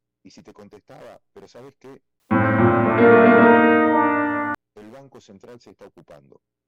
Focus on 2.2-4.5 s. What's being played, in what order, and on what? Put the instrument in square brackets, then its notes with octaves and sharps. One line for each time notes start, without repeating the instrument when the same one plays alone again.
[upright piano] A2 [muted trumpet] C4
[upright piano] A#2
[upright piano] A3 [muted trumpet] D4
[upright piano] A#3
A3
A#3
[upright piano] A#3 [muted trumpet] D#4
[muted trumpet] D4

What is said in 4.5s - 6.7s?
El Banco Central se está ocupando.